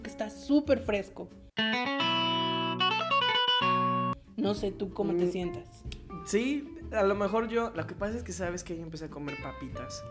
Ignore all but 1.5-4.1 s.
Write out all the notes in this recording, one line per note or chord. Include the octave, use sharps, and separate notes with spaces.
A3
B3
C#4
B2 F#3 E4
F#4
A4
E5
C#5
B4
A4
B4
B4
B2 F#3 C#5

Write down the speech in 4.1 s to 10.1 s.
No sé tú cómo te Mm. sientas. sí, a lo mejor yo, lo que pasa es que sabes que yo empecé a comer papitas.